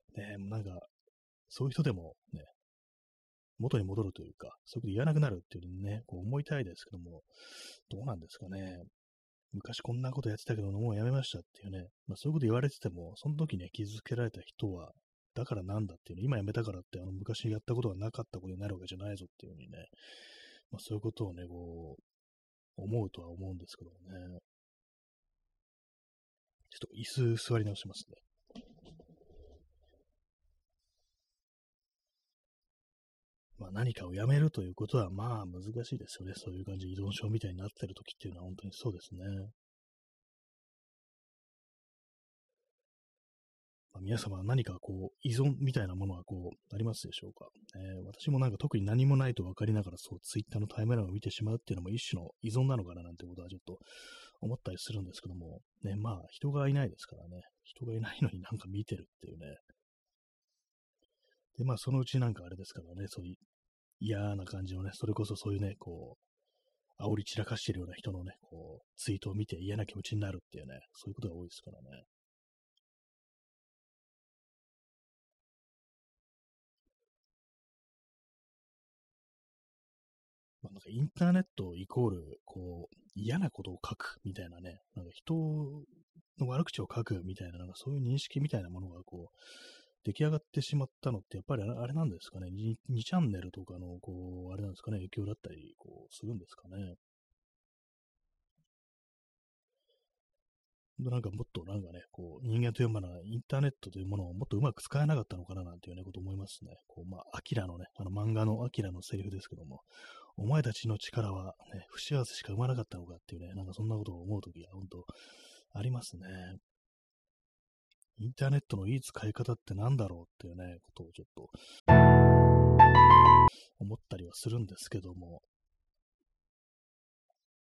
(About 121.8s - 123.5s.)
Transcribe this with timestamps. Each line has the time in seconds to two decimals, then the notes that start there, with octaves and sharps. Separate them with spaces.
121.88 E2 B2 A3 A5
122.79 A5
122.95 B5
123.10 C6
123.25 B5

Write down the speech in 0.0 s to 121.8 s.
ね、なんか、そういう人でもね、元に戻るというか、そういうこと言わなくなるっていうね、こう思いたいですけども、どうなんですかね。昔こんなことやってたけど、もうやめましたっていうね、まあ、そういうこと言われてても、その時ね、気づけられた人は、だからなんだっていうね、今やめたからって、あの、昔やったことがなかったことになるわけじゃないぞっていうふうにね、まあ、そういうことをね、こう、思うとは思うんですけどもね。ちょっと椅子座り直しますね。まあ何かをやめるということはまあ難しいですよね。そういう感じ、依存症みたいになってる時っていうのは本当にそうですね。まあ、皆様は何かこう依存みたいなものはこうありますでしょうか、えー、私もなんか特に何もないと分かりながらそうツイッターのタイムラインを見てしまうっていうのも一種の依存なのかななんてことはちょっと思ったりするんですけども、ね、まあ人がいないですからね、人がいないのになんか見てるっていうね、で、まあ、そのうちなんかあれですからね、そういう嫌な感じのね、それこそそういうね、こう、煽り散らかしてるような人のね、こう、ツイートを見て嫌な気持ちになるっていうね、そういうことが多いですからね。まあ、なんかインターネットイコール、こう、嫌なことを書くみたいなね、なんか人の悪口を書くみたいな、なんかそういう認識みたいなものが、こう、出来上がってしまったのって、やっぱりあれなんですかね？2、2チャンネルとかの、こう、あれなんですかね、影響だったり、こう、するんですかね？なんかもっとなんかね、こう、人間というものはインターネットというものをもっとうまく使えなかったのかななんていうね、こと思いますね。こう、まあ、アキラのね、あの漫画のアキラのセリフですけども、お前たちの力はね、不幸せしか生まなかったのかっていうね、なんかそんなことを思うときが本当ありますね。インターネットのいい使い方って何だろうっていうね、ことをちょっと